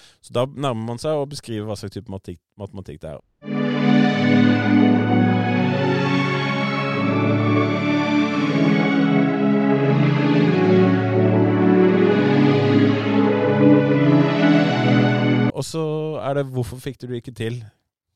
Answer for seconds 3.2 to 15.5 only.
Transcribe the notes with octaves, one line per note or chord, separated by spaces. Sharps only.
D3 G#3 B3 D5
F#5
A2 G#3 B3 D4 F#5
A2 F#3 B3
G#5
C#3 F#3 C#4 A5
C#6
C#3 G#3 C#4
E6
A2 F#3 A3 D4 D6
C#6
D3 A3 D4 D6
E3 G#3 C#4 C#6
F#5
C#3 G#3 C#4 E5
E5
C#3 E3 A3 D4 G#4
G#4
A2 F#3 C#4 F#4
A2 F#3 A3 D4 E4
F#4
C#3 G#3 B3 D4 G#4
A2 G#3 C#4 G#4
A4
C#3 G#3 D4 B4
C#3 E3 G#3 D4 E5
F#5
B2 G#3 D4 F#5